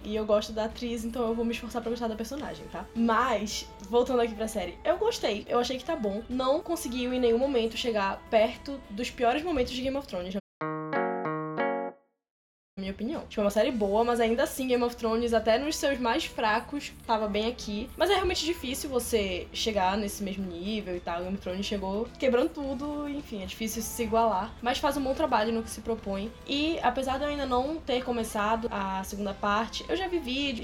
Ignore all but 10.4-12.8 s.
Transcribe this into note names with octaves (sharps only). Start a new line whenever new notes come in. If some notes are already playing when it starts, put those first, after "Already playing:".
D#3
F#3 A#3 C#4
D#3
F#3 A#3 C#4